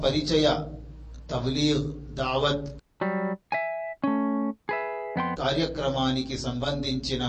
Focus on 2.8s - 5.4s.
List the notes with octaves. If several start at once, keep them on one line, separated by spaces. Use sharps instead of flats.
F#3 G3
E5 G#5
A3 C#4
G#4 B4 E5
F2 B3 G5 C6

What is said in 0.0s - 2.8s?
పరిచయ తబ్లీగ్ దావత్